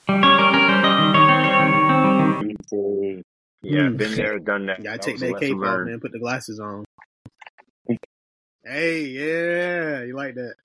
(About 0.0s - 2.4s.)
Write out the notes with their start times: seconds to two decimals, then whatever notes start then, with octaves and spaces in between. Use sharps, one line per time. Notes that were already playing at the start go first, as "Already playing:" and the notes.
0.09 G3
0.23 C#4 C#5
0.38 G3 A#4
0.54 C#4 A#4
0.68 G3 C5
0.83 G3 D#5
0.98 D#3
1.14 D#3 C#5
1.29 C4
1.44 G3 C#5
1.59 D#3
1.74 D#3
1.89 C4
2.04 G3
2.19 D#3